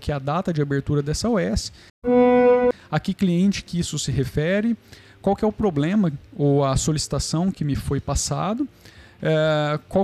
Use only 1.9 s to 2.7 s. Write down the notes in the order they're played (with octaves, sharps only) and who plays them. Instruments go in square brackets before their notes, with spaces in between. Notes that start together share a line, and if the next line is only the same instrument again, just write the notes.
[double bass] B3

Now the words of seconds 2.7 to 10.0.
aqui cliente que isso se refere, qual que é o problema ou a solicitação que me foi passado, é, qual